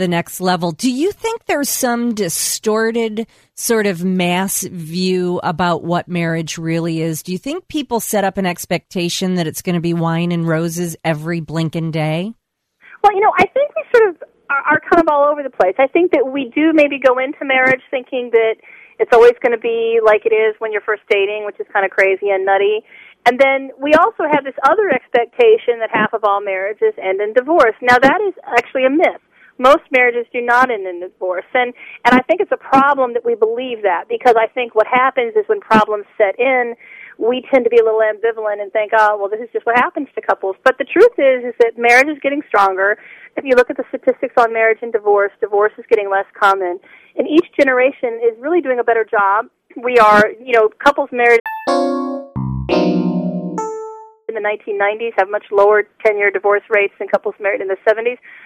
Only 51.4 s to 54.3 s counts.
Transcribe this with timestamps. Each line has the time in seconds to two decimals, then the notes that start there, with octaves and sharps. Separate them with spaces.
51.46 A5
51.67 C4 D4 F4 C#5
52.36 C2
52.69 F3 F#3 B3 D4 D#4 F4
53.58 A4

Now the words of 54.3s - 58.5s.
in the 1990s have much lower 10-year divorce rates than couples married in the 70s.